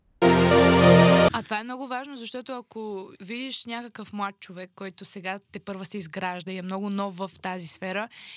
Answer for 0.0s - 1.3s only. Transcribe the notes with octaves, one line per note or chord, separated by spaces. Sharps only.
F2 C3 F3 A#4
D5
D#5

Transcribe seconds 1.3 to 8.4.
А това е много важно, защото ако видиш някакъв млад човек, който сега те първа се изгражда и е много нов в тази сфера